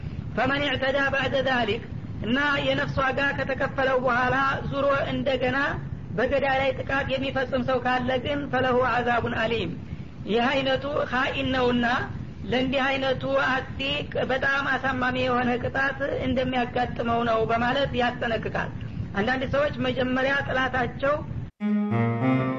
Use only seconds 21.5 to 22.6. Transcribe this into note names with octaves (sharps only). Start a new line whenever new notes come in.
G#3
A#2
C3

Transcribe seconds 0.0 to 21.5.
ፈመን ዕተዳ ባዕደ ዛሊክ እና የነፍስ ዋጋ ከተከፈለው በኋላ ዙሮ እንደገና በገዳ ላይ ጥቃት የሚፈጽም ሰው ካለ ግን ፈለሁ አዛቡን አሊም። ይህ አይነቱ ሀኢን ነውና ለእንዲህ አይነቱ አክቲ በጣም አሳማሚ የሆነ ቅጣት እንደሚያጋጥመው ነው በማለት ያስጠነቅቃል አንዳንድ ሰዎች መጀመሪያ ጥላታቸው